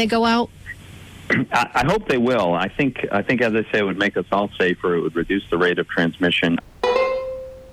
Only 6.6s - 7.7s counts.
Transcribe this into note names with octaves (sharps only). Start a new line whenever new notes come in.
B4
C5